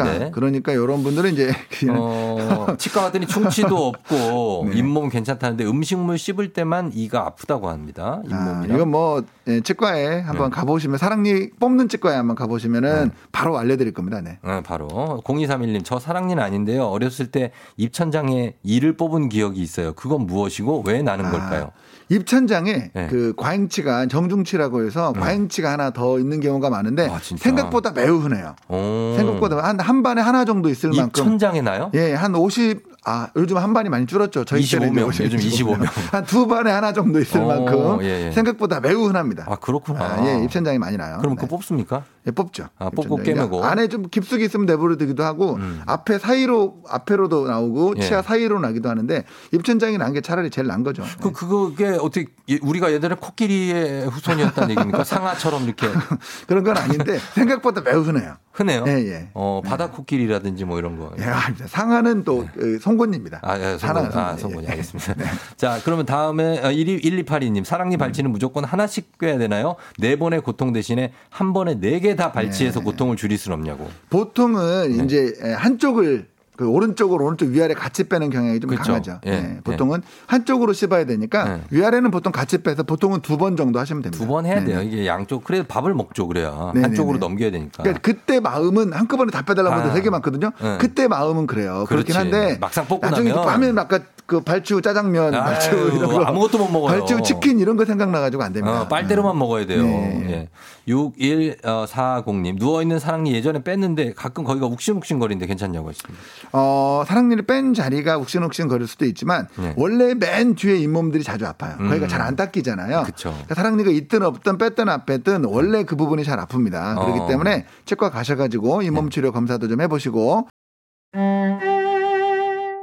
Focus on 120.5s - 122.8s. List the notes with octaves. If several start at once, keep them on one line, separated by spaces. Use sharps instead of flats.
G3
G4